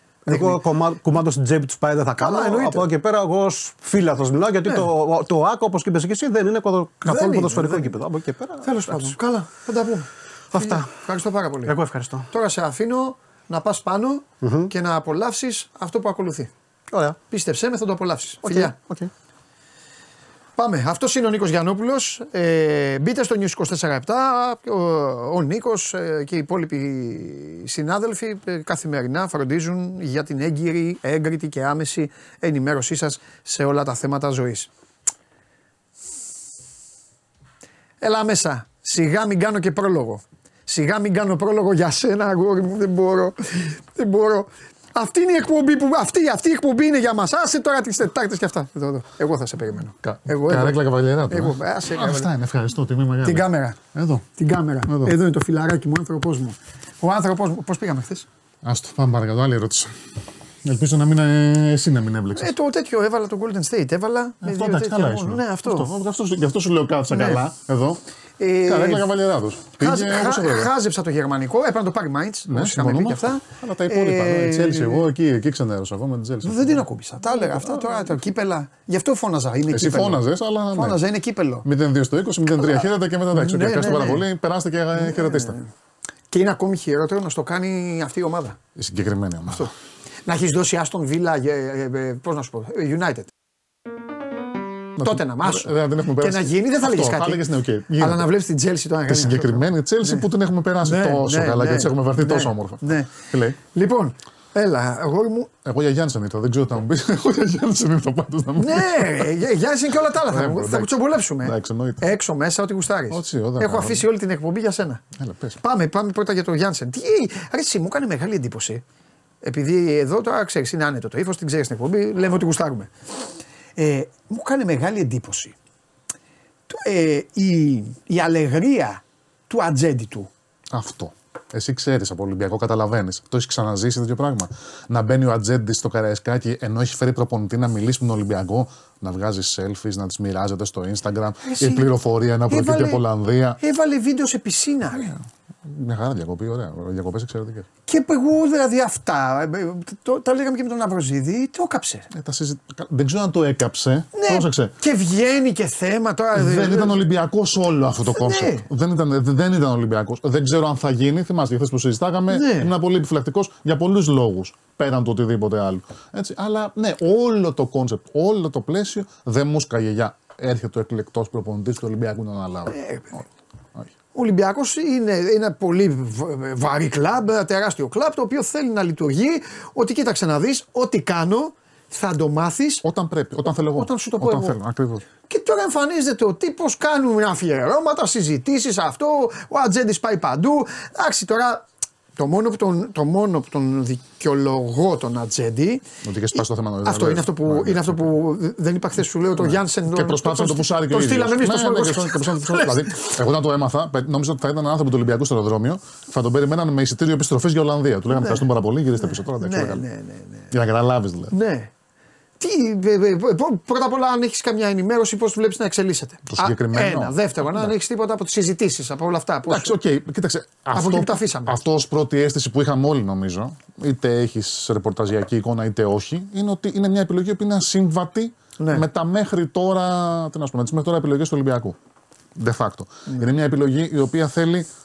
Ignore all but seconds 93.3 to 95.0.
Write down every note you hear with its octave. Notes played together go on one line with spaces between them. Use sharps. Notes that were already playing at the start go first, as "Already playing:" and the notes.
A#3
A#3
D4
C#4
A#3
B3
G3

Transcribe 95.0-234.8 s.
Τότε να μάσου. ε, δεν την έχουμε Και περάσει. να γίνει, δεν θα Αυτό, λέγε θα κάτι. έλεγες, ναι, οκ, γίνεται. Αλλά να βλέπεις την Chelsea τώρα να Τη κάνει αυτό. συγκεκριμένη Chelsea που την έχουμε περάσει Ναι, τόσο ναι, καλά ναι. και την έχουμε βαρθεί Ναι, τόσο όμορφα. Ναι. Τι λέει; Λοιπόν, έλα, αγόρι μου. Εγώ για Γιάνσεν ήρθα, δεν ξέρω τι θα μου πεις. Εγώ για Γιάνσεν ήρθα πάντως να μου πεις. Ναι, Γιάννη είναι και όλα τα άλλα. Ναι, Θα, μπρο, θα εντάξει. κουτσομπολέψουμε. Εντάξει, εννοείται. Έξω μέσα, ό,τι γουστάρεις. Ό,τι, όταν Έχω κάνω. αφήσει όλη την εκπομπή για σένα. Έλα, πες. Πάμε, πάμε πρώτα για τον Γιάνσεν. Τι, ρε, εσύ, μου έκανε μεγάλη εντύπωση. Επειδή εδώ τώρα ξέρεις, είναι άνετο το ύφος, την ξέρεις την εκπομπή, λέμε ότι γουστάρουμε. Ε, μου έκανε μεγάλη εντύπωση το, ε, η, η αλεγρία του ατζέντη του. Αυτό. Εσύ ξέρεις από Ολυμπιακό, καταλαβαίνεις. Το έχεις ξαναζήσει τέτοιο πράγμα. Να μπαίνει ο ατζέντη στο Καραϊσκάκι ενώ έχει φέρει προπονητή να μιλήσει με τον Ολυμπιακό, να βγάζει selfies, να τις μοιράζεται στο Instagram. Εσύ, η πληροφορία να προκύπτει έβαλε- από Ολλανδία. Έβαλε βίντεο σε πισίνα. ρε. Μια χαρά διακοπή, ωραία. Διακοπές εξαιρετικές. Και εγώ δηλαδή αυτά, ε, το, τα λέγαμε και με τον Αβροζίδη, το έκαψε. Ε, τα συζη... Δεν ξέρω αν το έκαψε. Πρόσεξε. Και βγαίνει και θέμα τώρα. Δεν ε, ήταν Ολυμπιακός όλο αυτό το Ναι. concept. Δεν ήταν, δεν ήταν Ολυμπιακός. Δεν ξέρω αν θα γίνει. Θυμάστε, χθες που συζητάγαμε, Ναι. ήμουν πολύ επιφυλακτικός για πολλούς λόγους. Πέραν του οτιδήποτε άλλο. Έτσι, αλλά ναι, όλο το concept, όλο το πλαίσιο δεν μου σκάγε για έρχεται ο εκλεκτός προπονητής του Ολυμπιακού να αναλάβει. Ε, Όχι. Όχι. Ο Ολυμπιακός είναι ένα πολύ β- βαρύ κλαμπ, ένα τεράστιο κλαμπ το οποίο θέλει να λειτουργεί. Ότι κοίταξε να δεις, ό,τι κάνω θα το μάθεις. Όταν πρέπει, όταν θέλω εγώ. Όταν σου το πω Όταν εγώ. θέλω, ακριβώς. Και τώρα εμφανίζεται ο τύπος, κάνουμε αφιερώματα, συζητήσεις αυτό. Ο Ατζέντης πάει παντού. Εντάξει, τώρα το μόνο που τον, το μόνο που τον δικαιολογώ τον Ατζέντη. Ότι είχε σπάσει το θέμα νωρίτερα, Αυτό είναι λες. αυτό, που, Ναι, ναι. είναι αυτό που δεν είπα χθες σου λέω το Γιάνσεν. Και προσπάθησε να το πουσάρει και ο Το ίδιος. στείλαμε εμείς Ναι, το ναι, και σπορ. προσπάθησε- και προσπάθησε να το πουσάρει. Δηλαδή, εγώ όταν το έμαθα, πε- νόμιζα ότι θα ήταν άνθρωπο του Ολυμπιακού στο αεροδρόμιο, θα τον περιμέναν με εισιτήριο επιστροφής για Ολλανδία. Του λέγανε ευχαριστούμε πάρα πολύ, γυρίστε πίσω τώρα. εντάξει, Ναι, όλα καλά. ναι, ναι, ναι. Για να καταλάβεις δηλαδή. Ναι. Τι, ε, ε, ε, πρώτα απ' όλα, αν έχεις καμιά ενημέρωση, πώς βλέπεις να εξελίσσεται. Το συγκεκριμένο. Α, Ένα. Δεύτερον, αν έχεις τίποτα από τις συζητήσεις, από όλα αυτά. πώς- Εντάξει, οκ, κοίταξε. Αυτό, εκεί που τα αφήσαμε. αυτό ως πρώτη αίσθηση που είχαμε όλοι νομίζω, είτε έχεις ρεπορταζιακή εικόνα είτε όχι, είναι ότι είναι μια επιλογή που είναι ασύμβατη Ναι. με τα μέχρι τώρα, τι να σου πω, με τις μέχρι τώρα επιλογές του Ολυμπιακού. De facto. Ναι. Είναι μια επιλογή η οποία θέλει